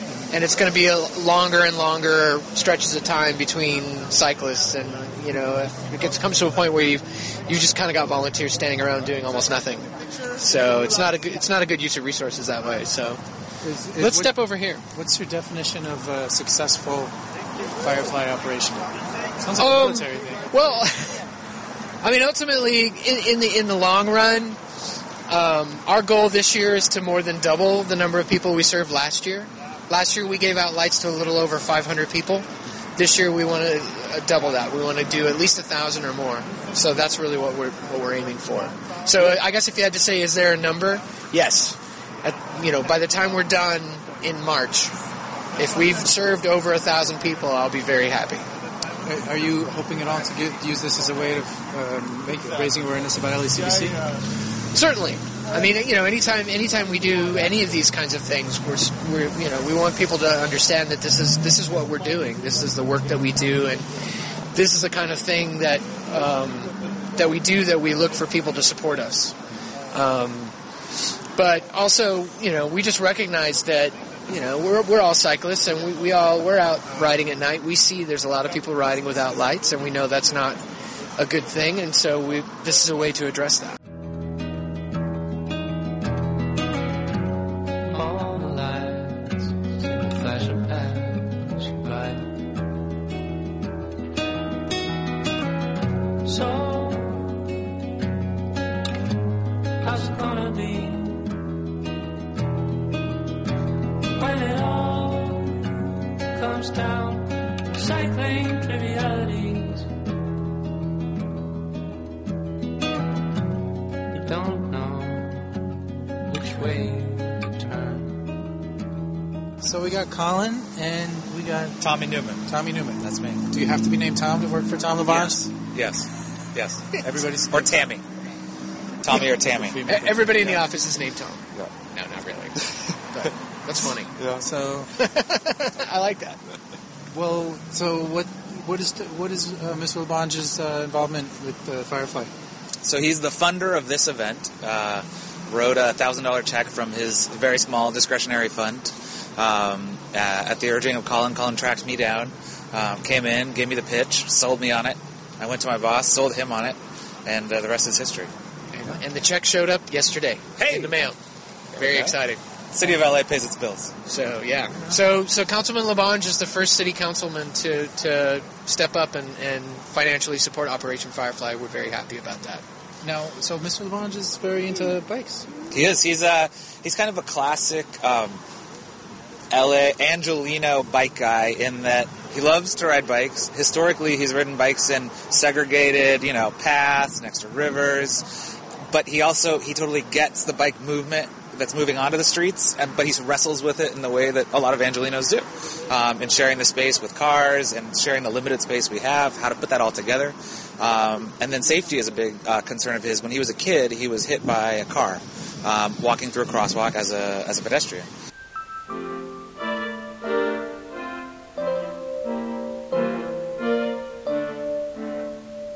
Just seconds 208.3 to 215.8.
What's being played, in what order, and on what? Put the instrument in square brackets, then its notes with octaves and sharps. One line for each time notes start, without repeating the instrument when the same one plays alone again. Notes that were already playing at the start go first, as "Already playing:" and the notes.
Already playing: [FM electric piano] G6
E6
[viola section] F3 A3 C4 G4 [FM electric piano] D6
[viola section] A3 E4 A#4 D5
[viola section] A3 D4 G4 A#4 D5 [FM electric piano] E5
[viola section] C4 F4 C5
[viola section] F3 C4 E4 [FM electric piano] D5
[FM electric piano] C5
D5
[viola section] A#3 E4 G4
[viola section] E3 G3 A#3 F4 [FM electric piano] C5
[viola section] A#3 F4 A#4 D5
[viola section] D3 A3 D4 A4 [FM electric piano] D5
[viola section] D3 A3 C4